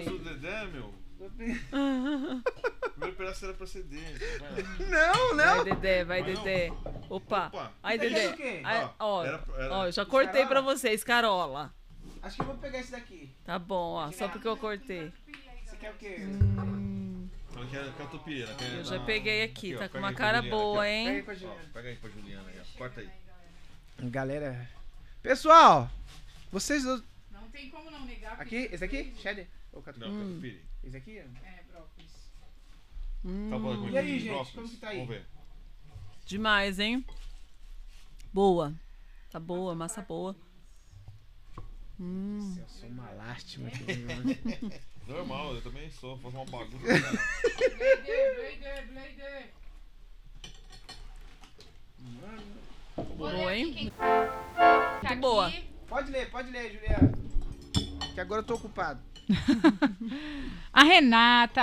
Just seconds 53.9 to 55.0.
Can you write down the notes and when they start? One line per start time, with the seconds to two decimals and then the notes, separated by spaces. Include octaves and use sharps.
53.99 A3 C4 F4 A4
54.56 C4 E4 A4 C#5 F5